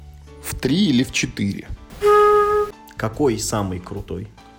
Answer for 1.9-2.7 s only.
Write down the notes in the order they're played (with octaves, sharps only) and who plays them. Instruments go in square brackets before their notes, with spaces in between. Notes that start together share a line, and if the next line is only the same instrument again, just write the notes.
[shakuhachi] G#4